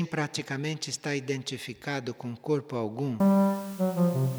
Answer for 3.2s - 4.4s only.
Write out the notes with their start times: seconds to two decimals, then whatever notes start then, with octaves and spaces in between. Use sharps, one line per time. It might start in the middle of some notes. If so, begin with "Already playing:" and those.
Already playing: G3
3.78 F#3
3.95 F3
4.14 C3